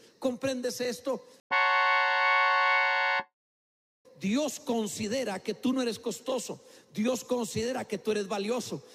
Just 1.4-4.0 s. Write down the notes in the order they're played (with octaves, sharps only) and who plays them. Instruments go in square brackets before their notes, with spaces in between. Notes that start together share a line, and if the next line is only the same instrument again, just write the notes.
[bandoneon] C#5 F#5 A5 A#5 C6 C#6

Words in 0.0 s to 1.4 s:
¿Comprendes esto?